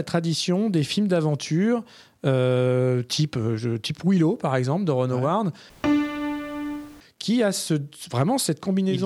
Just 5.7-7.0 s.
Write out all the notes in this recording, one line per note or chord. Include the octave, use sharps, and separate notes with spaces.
D4